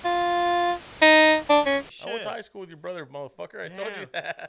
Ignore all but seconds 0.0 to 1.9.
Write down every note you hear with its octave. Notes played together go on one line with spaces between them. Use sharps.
F4
D#4
D4
C#4